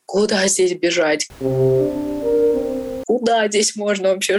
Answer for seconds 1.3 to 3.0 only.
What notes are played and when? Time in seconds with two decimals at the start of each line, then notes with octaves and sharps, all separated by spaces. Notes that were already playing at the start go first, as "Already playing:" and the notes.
1.40 C3
1.79 D4
2.23 A#4
2.54 C4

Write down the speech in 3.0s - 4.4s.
Куда здесь можно вообще?